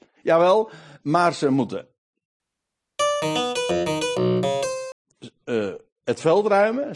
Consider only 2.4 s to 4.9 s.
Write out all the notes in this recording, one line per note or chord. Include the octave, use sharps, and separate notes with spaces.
D5
D#3
B3
B4
F2
D#3
B4
B1
C#3
C5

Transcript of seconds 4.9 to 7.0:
uh, het veld ruimen.